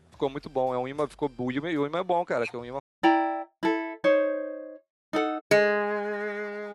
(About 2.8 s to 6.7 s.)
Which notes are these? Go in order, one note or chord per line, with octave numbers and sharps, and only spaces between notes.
E4 D5 G5 A#5
E4 A4
D#4 C5 C#5
D#4 A4 F#5
G#3